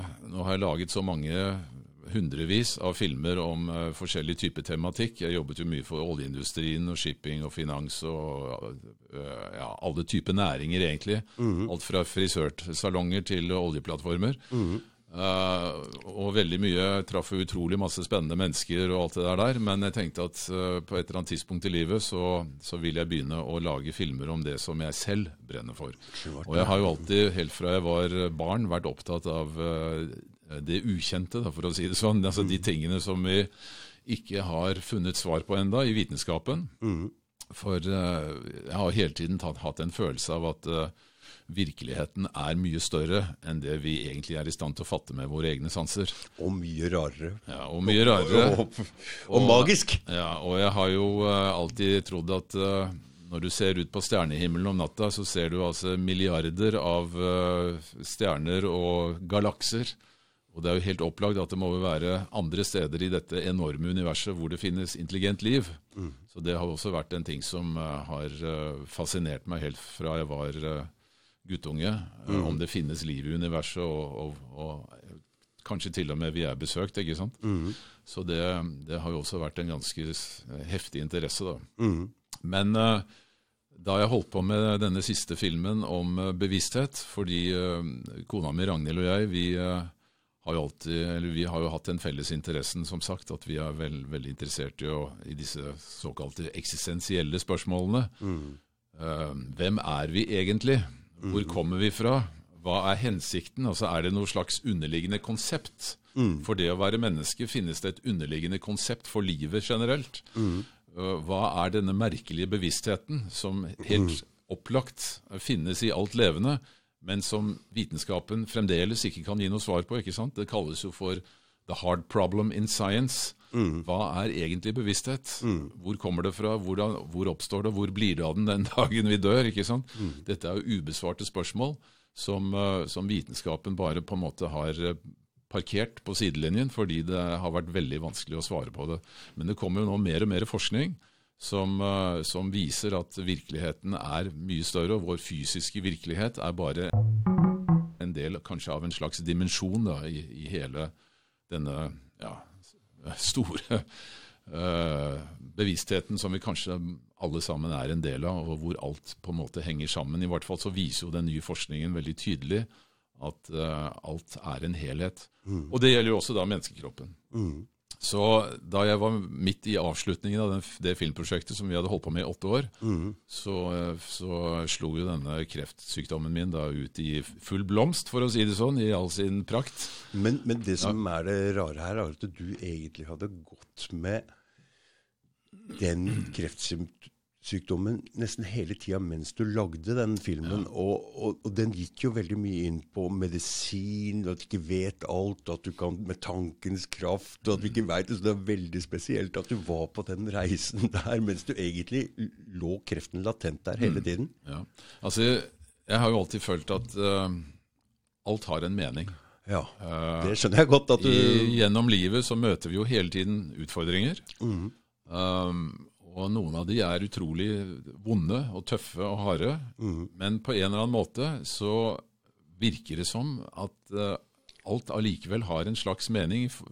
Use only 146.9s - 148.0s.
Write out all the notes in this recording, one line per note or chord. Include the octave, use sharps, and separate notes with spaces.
A2
F#3
E3
F#3
E3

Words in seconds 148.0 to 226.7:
en del kanskje av en slags dimensjon da, i, i, hele denne ja, store uh, bevisstheten som vi kanskje alle sammen er en del av, og hvor alt på en måte henger sammen. I hvert fall så viser jo den nye forskningen veldig tydelig at uh, alt er en helhet. Mm. Og det gjelder jo også da menneskekroppen. Mm. Så da jeg var midt i avslutningen av den, det filmprosjektet som vi hadde holdt på med i åtte år, mm. så, så, slo jo denne kreftsykdommen min da ut i full blomst, for å si det sånn, i all sin prakt. Men, men det som ja. er det rare her, er at du egentlig hadde gått med den kreftsymptomen sykdommen nesten hele tida mens du lagde den filmen. Ja. Og, og, og, den gikk jo veldig mye inn på medisin, at du ikke vet alt, at du kan med tankens kraft, og at du ikke vet det. Så det er veldig spesielt at du var på den reisen der mens du egentlig lå kreften latent der hele mm. tiden. Mm. Ja. Altså, jeg har jo alltid følt at uh, alt har en mening. Ja, eh, det skjønner jeg godt. at du... I, gjennom livet så møter vi jo hele tiden utfordringer. Mm. Um, og noen av de er utrolig vonde og tøffe og harde. Mm. Men på en eller annen måte så virker det som at uh, alt allikevel har en slags mening.